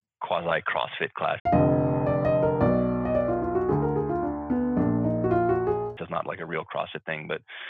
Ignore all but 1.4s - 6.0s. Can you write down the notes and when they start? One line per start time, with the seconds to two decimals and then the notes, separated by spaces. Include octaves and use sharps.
1.45 F5
1.52 F1 F2 D3 D#5
2.07 D5
2.25 D#5
2.43 A#4
2.61 B1 B2 D5
3.05 D#5
3.15 D5
3.28 F4
3.42 F4
3.55 F#4
3.69 D2 D3 G#4
3.82 A#4
3.96 G#4
4.09 F4
4.23 D4
4.50 B3
4.77 A#1 A#2 D4
5.04 D#4
5.24 F#4
5.31 F4
5.49 F#4
5.67 G#4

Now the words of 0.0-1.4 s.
quasi CrossFit class.